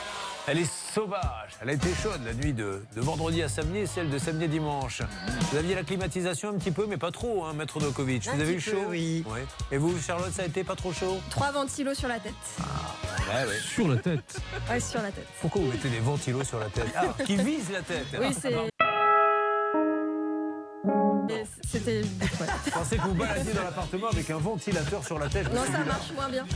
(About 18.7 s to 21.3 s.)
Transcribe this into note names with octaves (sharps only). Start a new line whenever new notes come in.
G#4 E5
D#4
G3 G#3 C#4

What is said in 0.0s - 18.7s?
Elle est sauvage. Elle a été chaude la nuit de, de vendredi à samedi et celle de samedi à dimanche. Vous aviez la climatisation un petit peu, mais pas trop, hein, maître Dokovic. Vous avez eu peu, chaud oui. Ouais. Et vous, Charlotte, ça a été pas trop chaud Trois ventilos sur la tête. Ouais, ouais. Sur la tête. Ouais, sur la tête. Pourquoi vous mettez des ventilos sur la tête Ah, qui visent la tête Oui, Ah,